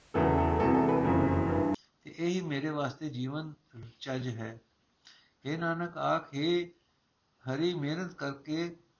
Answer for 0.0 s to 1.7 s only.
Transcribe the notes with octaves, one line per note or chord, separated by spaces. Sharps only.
E1 E2 C#3 E3 A4
A4
E1 E2 C3 E3 A4
A4
B4
F#1 F2 C#3 E3 A#4
G2 E3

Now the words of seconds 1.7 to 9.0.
ਤੇ ਇਹੀ ਮੇਰੇ ਵਾਸਤੇ ਜੀਵਨ ਚੱਜ ਹੈ हे ਨਾਨਕ ਆਖੇ ਹਰੀ ਮਿਹਨਤ ਕਰਕੇ